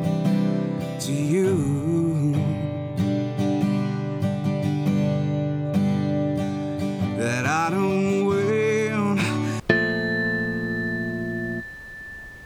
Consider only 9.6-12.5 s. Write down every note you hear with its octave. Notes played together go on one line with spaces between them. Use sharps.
A#2 F3 A3 A6